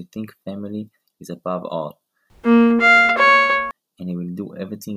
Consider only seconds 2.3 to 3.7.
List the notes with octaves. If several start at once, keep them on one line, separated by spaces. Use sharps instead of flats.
A#3
F5
C#5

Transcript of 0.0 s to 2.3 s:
he thinks family is above all,